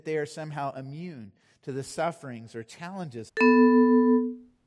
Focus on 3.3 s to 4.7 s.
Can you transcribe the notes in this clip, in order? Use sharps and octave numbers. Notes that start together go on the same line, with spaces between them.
B3 A4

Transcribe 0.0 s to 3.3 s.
they are somehow immune to the sufferings or challenges